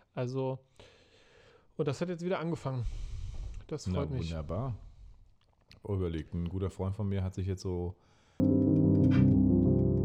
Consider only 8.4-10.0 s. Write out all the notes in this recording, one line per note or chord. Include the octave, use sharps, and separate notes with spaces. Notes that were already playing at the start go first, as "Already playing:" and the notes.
Already playing: G2 D#3 C4
G3
D#3
G2
C3
C2
C2
F3
C3